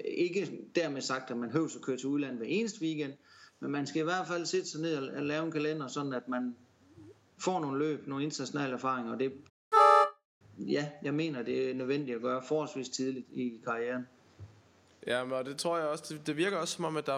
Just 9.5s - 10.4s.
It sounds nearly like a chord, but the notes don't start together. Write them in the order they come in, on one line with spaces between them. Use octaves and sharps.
A4 G#4 D5